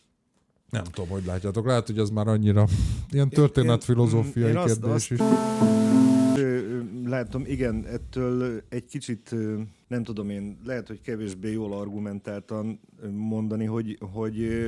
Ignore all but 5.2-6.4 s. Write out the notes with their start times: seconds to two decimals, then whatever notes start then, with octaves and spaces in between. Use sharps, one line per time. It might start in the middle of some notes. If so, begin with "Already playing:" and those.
Already playing: C3 A3
5.31 A3
5.61 A2
5.91 C3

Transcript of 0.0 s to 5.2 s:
nem tudom, hogy látjátok. Lehet, hogy ez már annyira ilyen történetfilozófiai én, én kérdés azt, is.